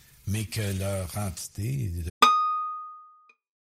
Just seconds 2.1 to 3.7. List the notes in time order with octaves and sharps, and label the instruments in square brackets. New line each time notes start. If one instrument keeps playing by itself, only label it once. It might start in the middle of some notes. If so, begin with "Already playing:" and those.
[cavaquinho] D#6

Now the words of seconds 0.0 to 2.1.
mais que leur entité